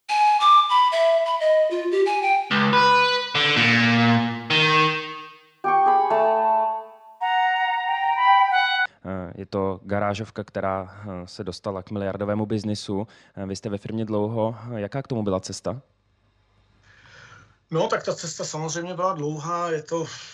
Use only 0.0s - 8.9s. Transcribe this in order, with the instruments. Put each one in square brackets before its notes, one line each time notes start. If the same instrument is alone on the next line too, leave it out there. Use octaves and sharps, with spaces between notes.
[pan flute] G#5
D6
B5
E5
B5
D#5
F4
G4
G#5
G5
[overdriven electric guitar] C#2
B4
D3
A#2
D#3
[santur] G4 G5 C#6
G#4 B5
A3 A5
[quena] F#5 [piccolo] A#5
[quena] G5
[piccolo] B5
F#5